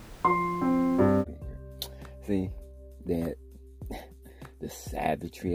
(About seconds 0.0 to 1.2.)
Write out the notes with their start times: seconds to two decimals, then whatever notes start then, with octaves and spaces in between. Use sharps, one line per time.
0.24 F3 C6
0.61 C4
0.99 G2